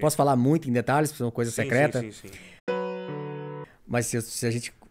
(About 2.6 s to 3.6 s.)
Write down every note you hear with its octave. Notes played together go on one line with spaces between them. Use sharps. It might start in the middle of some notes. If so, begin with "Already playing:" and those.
F#3 B4
D3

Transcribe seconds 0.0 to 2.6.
posso falar muito em detalhes, porque é uma coisa Sim, secreta. Sim, sim, sim.